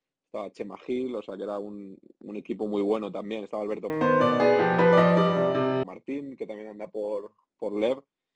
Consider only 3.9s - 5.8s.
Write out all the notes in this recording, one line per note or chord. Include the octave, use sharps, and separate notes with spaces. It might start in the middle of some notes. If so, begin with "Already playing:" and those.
Already playing: D#3
B3 C5
B2 D5
B3 G#4
F3 G4
F3 B4
D5
F3 D#5
G3 D5
C3
C3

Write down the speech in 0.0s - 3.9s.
estaba Chema Gil, o sea que era un, un, equipo muy bueno también, estaba Alberto